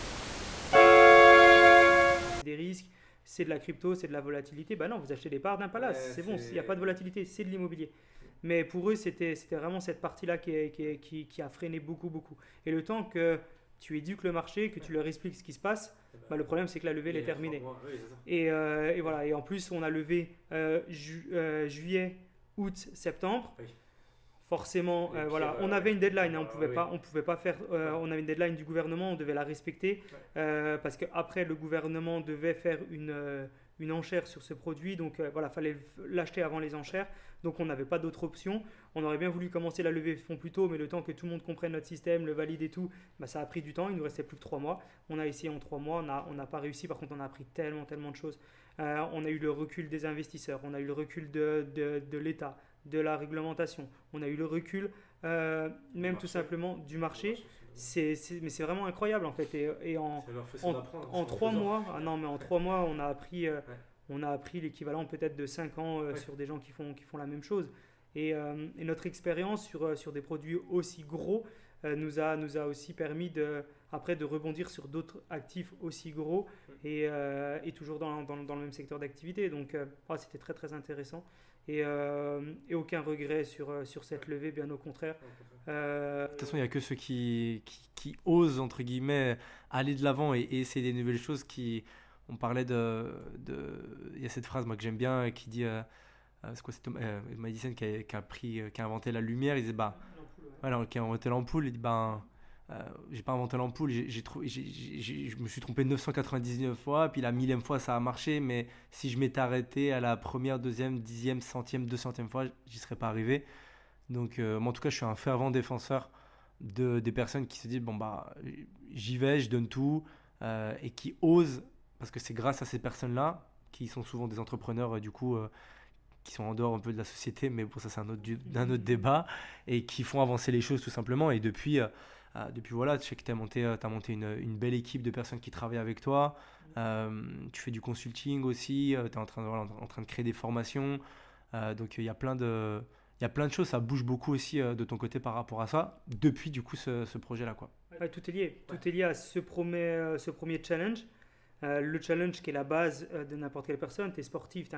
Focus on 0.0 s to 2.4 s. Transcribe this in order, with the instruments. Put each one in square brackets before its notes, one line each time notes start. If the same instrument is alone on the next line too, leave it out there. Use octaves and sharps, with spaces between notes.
[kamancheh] F4 F5 [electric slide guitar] A4 F#5 [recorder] C#5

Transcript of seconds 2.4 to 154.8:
des risques, c'est de la crypto, c'est de la volatilité. Ben non, vous achetez des parts d'un palace, c'est bon, il n'y a pas de volatilité, c'est de l'immobilier. Mais pour eux, c'était vraiment cette partie-là qui, qui, qui, a freiné beaucoup, beaucoup. Et le temps que tu éduques le marché, que tu leur expliques ce qui se passe, eh ben, bah, le problème c'est que la levée elle est terminée. et, euh, et, voilà, et en plus on a levé euh, juillet, août, septembre forcément, euh, voilà, on avait une deadline, hein, on pouvait pas, on pouvait pas faire, euh, on avait une deadline du gouvernement, on devait la respecter euh, parce qu'après le gouvernement devait faire une une enchère sur ce produit, donc voilà, fallait l'acheter avant les enchères, donc on n'avait pas d'autre option. On aurait bien voulu commencer la levée de fonds plus tôt, mais le temps que tout le monde comprenne notre système, le valide et tout, bah, ça a pris du temps. Il nous restait plus que trois mois. On a essayé en trois mois, on n'a pas réussi. Par contre, on a appris tellement, tellement de choses. on a eu le recul des investisseurs, on a eu le recul de, de, de l'État de la réglementation. On a eu le recul, euh, même tout simplement du marché. C'est, mais c'est vraiment incroyable en fait. Et, en, en, trois mois, ah non mais en trois mois, on a appris, euh, on a appris l'équivalent peut-être de 5 ans sur des gens qui font, qui font la même chose. Et, notre expérience sur, sur des produits aussi gros nous, a, nous a aussi permis de, après de rebondir sur d'autres actifs aussi gros et, et toujours dans, dans, dans, le même secteur d'activité. Donc ah, c'était très très intéressant. Euh, et, aucun regret sur, euh, sur cette levée, bien au contraire. Euh, de toute façon, il n'y a que ceux qui, qui, osent, entre guillemets, aller de l'avant et, essayer des nouvelles choses qui... On parlait de... de il y a cette phrase, moi, que j'aime bien, qui dit... c'est quoi, c'est Madison qui a, qui a, pris, qui a inventé la lumière, il disait, bah... alors qui a inventé l'ampoule, il dit, ben... Euh, j'ai pas inventé l'ampoule, je me suis trompé 999 fois, puis la millième fois ça a marché, mais si je m'étais arrêté à la première, deuxième, dixième, centième, deux centième fois, j'y serais pas arrivé. Donc, euh, en tout cas, je suis un fervent défenseur de, des personnes qui se disent bon, bah, j'y vais, je donne tout, euh, et qui osent, parce que c'est grâce à ces personnes-là, qui sont souvent des entrepreneurs, du coup, qui sont en dehors un peu de la société, mais pour ça, c'est un autre, un autre débat, et qui font avancer les choses tout simplement. Et depuis euh, depuis voilà, tu sais que tu as monté, euh, as monté une, une, belle équipe de personnes qui travaillent avec toi. Euh, tu fais du consulting aussi, tu es en train, de, en train de créer des formations. donc il y a plein de il y a plein de choses, ça bouge beaucoup aussi de ton côté par rapport à ça, depuis du coup ce, ce projet-là. Quoi. tout est lié, tout est lié à ce premier, ce premier challenge. le challenge qui est la base de n'importe quelle personne, tu es sportif, tu es